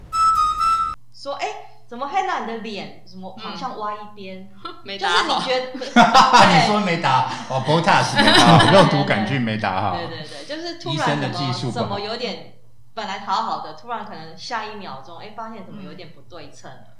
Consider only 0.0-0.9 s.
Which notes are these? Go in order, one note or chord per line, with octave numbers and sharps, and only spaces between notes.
E6
D#6
E6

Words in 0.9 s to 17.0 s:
说，哎、怎么黑娜你的脸怎么好像歪一边？就是没打好。你觉得， 你说没打哦，Botox 没打好，肉毒杆菌没打好。对对对，就是突然怎么怎么有点本来好好的，突然可能下一秒钟，哎、发现怎么有点不对称了。